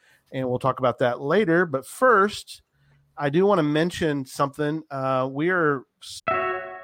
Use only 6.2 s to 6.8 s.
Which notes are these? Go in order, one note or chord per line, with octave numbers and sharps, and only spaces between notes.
F#4 C#5 E5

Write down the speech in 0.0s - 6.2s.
and we'll talk about that later. But first, I do want to mention something. Uh, we're